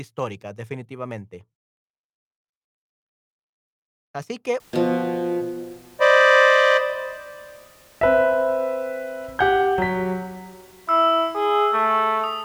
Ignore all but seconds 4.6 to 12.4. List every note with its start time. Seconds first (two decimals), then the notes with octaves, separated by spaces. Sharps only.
4.73 B2 F3
6.00 C5 D5 D#5 B5
8.01 C4 B4 E5
9.39 G4 F#5 G6
9.78 F#3 B6
10.89 E4 E6
11.35 G#4
11.73 A3
12.24 D#6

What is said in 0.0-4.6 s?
históricas, definitivamente. Así que